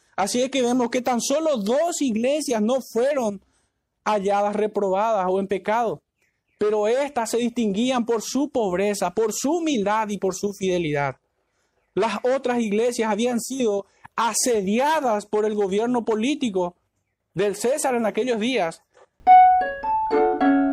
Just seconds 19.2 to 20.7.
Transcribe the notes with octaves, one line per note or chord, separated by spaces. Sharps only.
F#5
C#5
A5
D4 F4 A4 F#5
C#4 C#5 E5 F#5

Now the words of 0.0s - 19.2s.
Así es que vemos que tan solo dos iglesias no fueron halladas reprobadas o en pecado, pero éstas se distinguían por su pobreza, por su humildad y por su fidelidad. Las otras iglesias habían sido asediadas por el gobierno político del César en aquellos días,